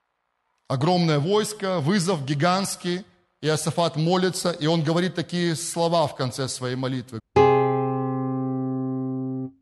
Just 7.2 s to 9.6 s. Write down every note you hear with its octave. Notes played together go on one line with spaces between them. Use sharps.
C3 G#4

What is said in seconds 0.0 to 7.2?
огромное войско, вызов гигантский, и Асафат молится, и он говорит такие слова в конце своей молитвы.